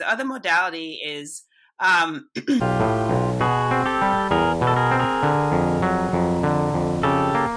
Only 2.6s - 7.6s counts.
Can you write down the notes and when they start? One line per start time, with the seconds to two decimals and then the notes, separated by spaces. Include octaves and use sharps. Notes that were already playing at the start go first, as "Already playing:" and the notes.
Already playing: B1 F4 G4
2.80 A2
3.09 B1
3.41 B2 F#4 G#4
3.71 C4
3.86 G4 A4
4.02 G3
4.31 E2 G#4 A#4
4.61 B2
4.67 A4
4.76 G#4 A#4
4.91 C4
4.99 G#4 A#4
5.23 D3
5.52 F2
5.82 F#3
6.13 F2
6.43 D3
6.74 F2
7.03 C#3 G4 A4
7.35 A#3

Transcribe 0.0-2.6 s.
The other modality is um,